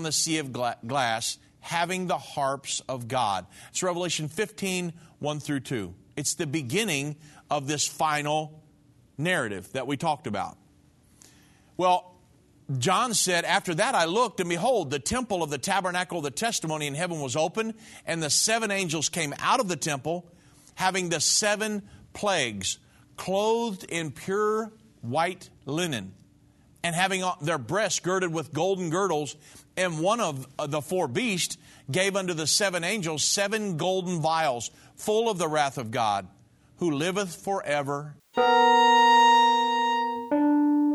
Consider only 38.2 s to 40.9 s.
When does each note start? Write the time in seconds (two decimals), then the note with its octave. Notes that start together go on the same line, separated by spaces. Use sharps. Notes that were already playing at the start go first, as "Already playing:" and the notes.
38.37 B3 A#4 A#5
40.31 D4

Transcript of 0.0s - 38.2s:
the sea of glass, having the harps of God. It's Revelation 15, 1 through 2. It's the beginning of this final narrative that we talked about. Well, John said, After that I looked, and behold, the temple of the tabernacle of the testimony in heaven was open, and the seven angels came out of the temple, having the seven plagues, clothed in pure white linen and having their breasts girded with golden girdles. And one of the four beasts gave unto the seven angels seven golden vials full of the wrath of God, who liveth forever